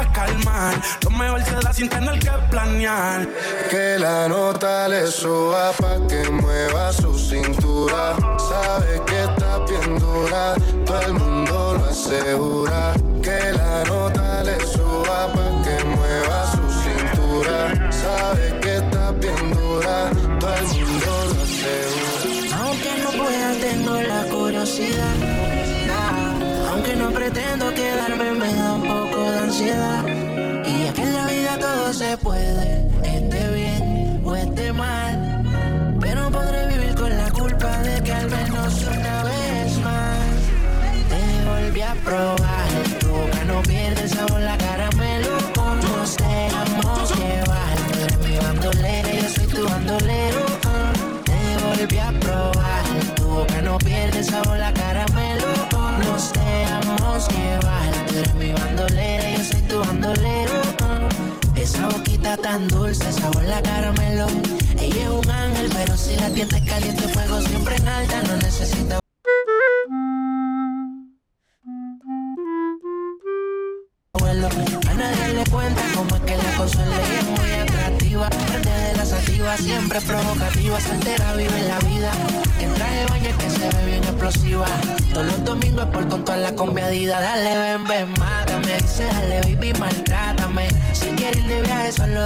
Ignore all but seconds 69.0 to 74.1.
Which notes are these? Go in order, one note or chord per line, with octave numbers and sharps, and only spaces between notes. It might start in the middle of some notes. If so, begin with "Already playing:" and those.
B4
A4
C5
B4
C4
B3
C4
F4
E4
F4
G4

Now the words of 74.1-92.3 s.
vuelo. A nadie le cuenta cómo es que la consuela ella es muy atractiva. Parte de la sativa, siempre provocativa, soltera vive la vida. En traje es que se ve bien explosiva. Todos los domingos por con toda la combiadida. Dale, ven, ven, mátame. Dice, dale, baby, maltrátame. Si quieres ir de viaje, solo